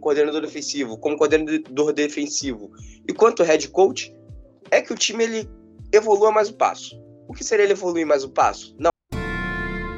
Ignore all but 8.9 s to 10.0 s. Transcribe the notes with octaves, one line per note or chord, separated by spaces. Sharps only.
D1 D#2 B2 F#3 A3 E4 F4